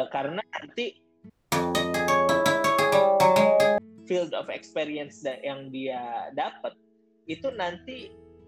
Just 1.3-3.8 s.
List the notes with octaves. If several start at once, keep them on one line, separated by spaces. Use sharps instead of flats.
F2
D#5
G#4
C#5
E4
E4
C#5
G#4
G3
F#3
G#3
G#4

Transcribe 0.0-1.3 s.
Ya. uh, karena nanti